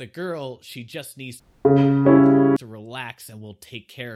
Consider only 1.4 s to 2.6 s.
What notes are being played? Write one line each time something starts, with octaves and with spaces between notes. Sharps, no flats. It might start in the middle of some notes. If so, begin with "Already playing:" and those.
C#3
G3 C#4 E4